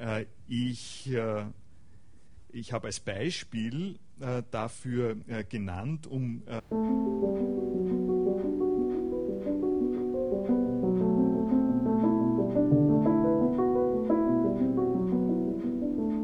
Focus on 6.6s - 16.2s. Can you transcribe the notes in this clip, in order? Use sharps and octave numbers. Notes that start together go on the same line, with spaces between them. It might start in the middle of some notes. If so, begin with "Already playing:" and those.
A3
C4
G4
G3
B3
F#4
F#3
B3
F#4
G3
D4
F#4
B3
E4
B4
G3
D4
F#4
B3
F#4
C5
G3
B3
B2
F#3
A3
C4
A3
C4
B2
A3
E4
B2
G3
D4
D3
A3
E4
B4
B3
F#4
B4
A3
E4
B2
G3
C4
F#4
F#3
B3
E4
G3
B3
D4
A3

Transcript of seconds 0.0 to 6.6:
ich, ich habe als Beispiel dafür genannt, um,